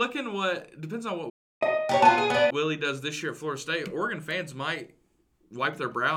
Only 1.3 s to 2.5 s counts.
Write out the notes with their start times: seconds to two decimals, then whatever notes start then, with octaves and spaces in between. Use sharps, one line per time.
1.62 D#5
1.89 G4 A#4 C#5
2.02 B3 F4 A5
2.18 G#4
2.30 B3 D4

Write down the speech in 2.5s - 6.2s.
Willie does this year at Florida State. Oregon fans might wipe their brow